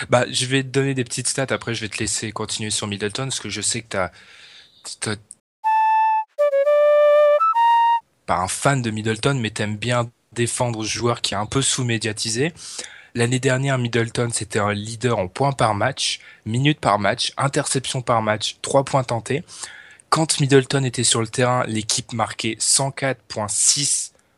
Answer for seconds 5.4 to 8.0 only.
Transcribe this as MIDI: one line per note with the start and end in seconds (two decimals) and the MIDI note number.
5.64 6.19 81
6.39 6.48 74
6.51 6.65 73
6.65 7.37 74
7.40 7.54 88
7.54 7.96 82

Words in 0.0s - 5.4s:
Bah, je vais te donner des petites stats. Après, je vais te laisser continuer sur Middleton, parce que je sais que t'as